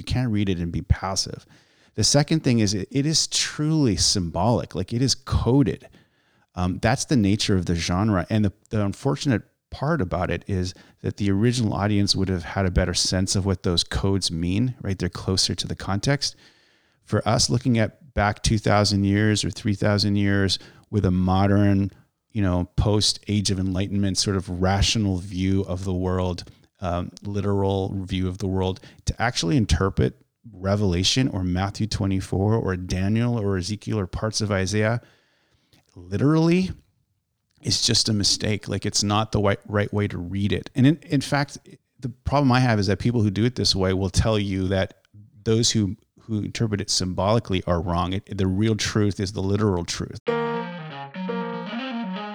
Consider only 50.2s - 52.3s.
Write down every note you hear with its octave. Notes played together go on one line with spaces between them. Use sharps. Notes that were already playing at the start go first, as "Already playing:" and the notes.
D#3 A#3
D#3
F3
D#3
C#3
F#3
F#3 A#3
F3
F3
G#3
A#3
C4
A#3
F#3
G#3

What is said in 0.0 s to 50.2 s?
You can't read it and be passive. The second thing is it, it is truly symbolic, like it is coded. Um, that's the nature of the genre. And the, the unfortunate part about it is that the original audience would have had a better sense of what those codes mean, right? They're closer to the context. For us, looking at back 2,000 years or 3,000 years with a modern you know, post Age of Enlightenment sort of rational view of the world, um, literal view of the world, to actually interpret Revelation or Matthew 24 or Daniel or Ezekiel or parts of Isaiah literally is just a mistake. Like it's not the right, way to read it. And in, in fact, the problem I have is that people who do it this way will tell you that those who who interpret it symbolically are wrong. It, the real truth is the literal truth.